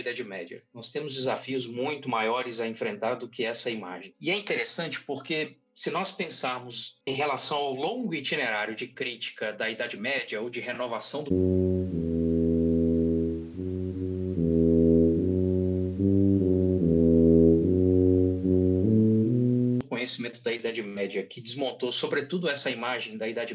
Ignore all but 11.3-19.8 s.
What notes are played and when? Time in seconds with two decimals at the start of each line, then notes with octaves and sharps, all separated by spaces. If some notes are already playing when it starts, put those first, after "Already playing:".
Already playing: F#2
11.91 E2
13.55 F#2
13.95 F#2
14.36 E2
15.17 F#2
15.98 G2
16.40 F#2
16.81 E2
17.62 F#2
18.44 F#2
18.84 A2
19.26 B2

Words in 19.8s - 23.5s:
conhecimento da Idade Média, que desmontou sobretudo essa imagem da Idade